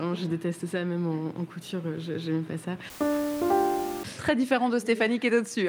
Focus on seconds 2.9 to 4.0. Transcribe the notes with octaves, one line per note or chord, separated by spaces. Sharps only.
D4
F4
G4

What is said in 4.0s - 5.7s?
Très différent de Stéphanie qui est au-dessus.